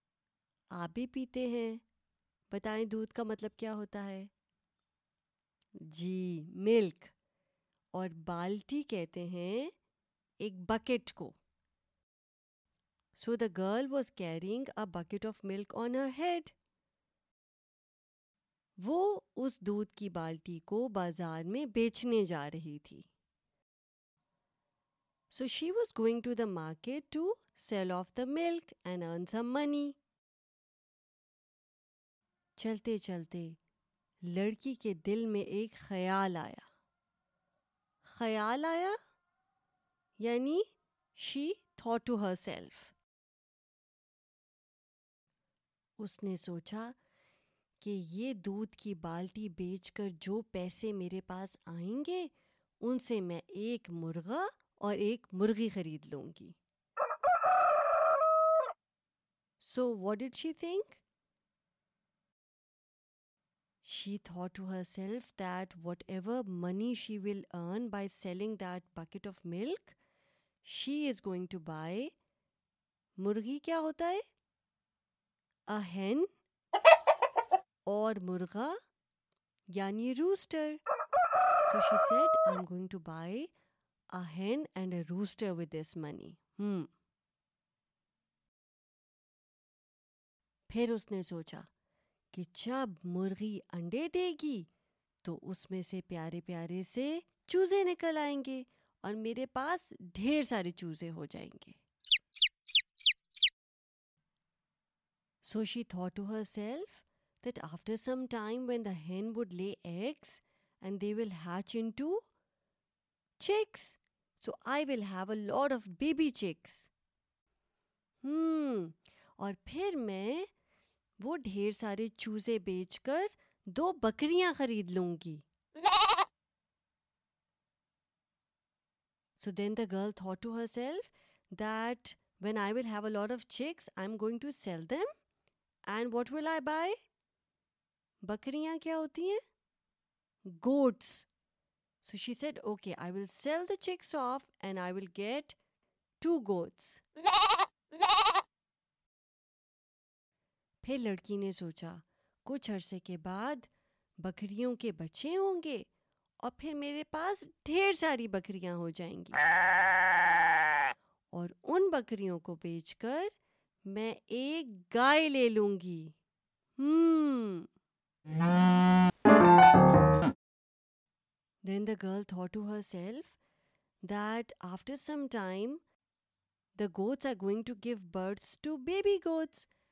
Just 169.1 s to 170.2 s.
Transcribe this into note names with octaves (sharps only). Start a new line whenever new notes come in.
G#3 A3 D4
F3 A5
F#5 A5
D1
D#2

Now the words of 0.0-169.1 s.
آپ بھی پیتے ہیں بتائیں دودھ کا مطلب کیا ہوتا ہے جی ملک اور بالٹی کہتے ہیں ایک بکٹ کو so the girl was carrying a bucket of milk on head وہ اس دودھ کی بالٹی کو بازار میں بیچنے جا رہی تھی so she was going to the market to sell off the milk and earn some money چلتے چلتے لڑکی کے دل میں ایک خیال آیا خیال آیا یعنی she thought to her self اس نے سوچا کہ یہ دودھ کی بالٹی بیچ کر جو پیسے میرے پاس آئیں گے ان سے میں ایک مرغا اور ایک مرغی خرید لوں گی so what ڈڈ she think she thought to herself that whatever money she will earn by selling that bucket of milk she is going to buy مرغی کیا ہوتا ہے ہین اور مرغا یعنی rooster so she said I am going to buy a hen and a rooster with this money ہوں پھر اس نے سوچا کہ جب مرغی انڈے دے گی تو اس میں سے پیارے پیارے سے چوزے نکل آئیں گے اور میرے پاس ڈھیر سارے چوزے ہو جائیں گے so she thought to herself after when the hen would lay eggs and they will hatch in so I will have a lot of baby chicks اور پھر میں وہ ڈھیر سارے چوزے بیچ کر دو بکریاں خرید لوں گی so then the girl thought to herself that when I will have a lot of chicks I am going to sell them and what will I buy بکریاں کیا ہوتی ہیں goats so she okay I I will will sell the chicks off and get two goats پھر لڑکی نے سوچا کچھ عرصے کے بعد بکریوں کے بچے ہوں گے اور پھر میرے پاس ڈھیر ساری بکریاں ہو جائیں گی اور ان بکریوں کو بیچ کر میں ایک گائے لے لوں گی ہوں